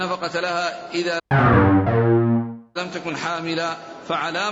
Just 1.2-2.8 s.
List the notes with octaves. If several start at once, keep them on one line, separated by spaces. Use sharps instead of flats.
C#3
B2
A#2
G2
A#2